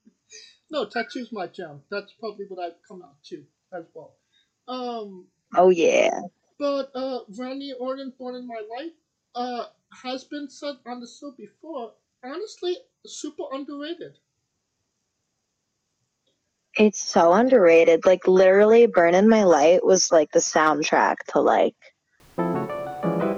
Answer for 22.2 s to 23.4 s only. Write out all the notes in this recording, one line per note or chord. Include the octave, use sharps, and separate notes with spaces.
F3 C4 E4 A4
C#3 A3 F#4 C#5
D5
F#5
E3 F3 G#3 C#4 E4 D5
G3 E4 F#4 B4 C5 D#5